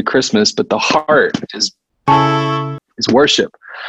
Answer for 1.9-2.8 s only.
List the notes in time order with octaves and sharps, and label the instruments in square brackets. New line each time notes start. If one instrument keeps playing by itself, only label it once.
[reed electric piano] C#3 [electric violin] E4 A4 [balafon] G#5 A5 [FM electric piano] C#6